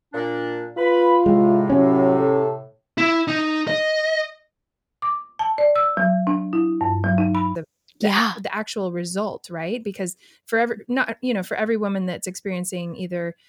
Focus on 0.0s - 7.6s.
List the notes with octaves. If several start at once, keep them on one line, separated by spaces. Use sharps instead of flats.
A#2 D4
F4 B4 B5
A2 C3 G#3
F#3 C#4
A4
E4
D#4
D#5
D6
A5
D5
E6
F#3
D4
E4
G2
F#3
D#4
B5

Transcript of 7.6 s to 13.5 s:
of the, yeah. the actual result right? Because for every not you know for every woman that's experiencing either